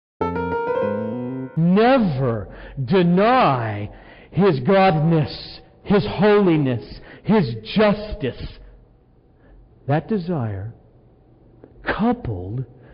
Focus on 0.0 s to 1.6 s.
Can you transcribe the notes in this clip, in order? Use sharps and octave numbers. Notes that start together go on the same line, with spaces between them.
F2 A4
A#4
A#4
B4
C5
G#2 B4
A2
B2
C3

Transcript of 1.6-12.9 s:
never deny his godness, his holiness, his justice, that desire, coupled